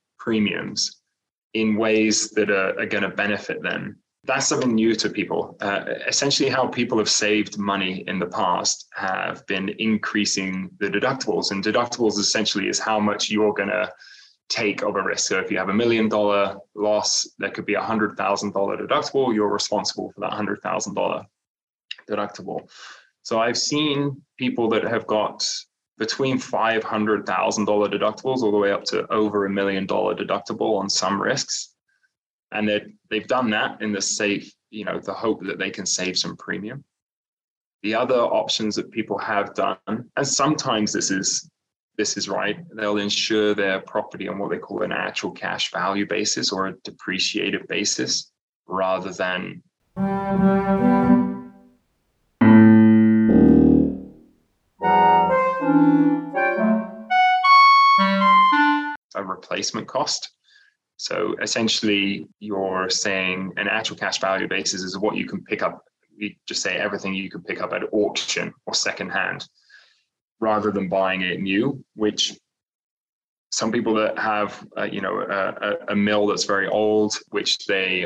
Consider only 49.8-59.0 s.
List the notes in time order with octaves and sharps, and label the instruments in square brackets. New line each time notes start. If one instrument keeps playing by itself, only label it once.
[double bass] G3
G3
G3 B3
[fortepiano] A2
[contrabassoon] D#1
[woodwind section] E2 F3 G3 F#4 F#5 A#5
C5
E3 C#4 D4
G3 F4 C#5 G5
F#3 G#3 A3
[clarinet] F#5
C#6
G3
C6
D4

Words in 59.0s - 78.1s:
a replacement cost. So essentially, you're saying an actual cash value basis is what you can pick up. You just say everything you can pick up at auction or secondhand rather than buying it new, which some people that have uh, you know a, a, mill that's very old which they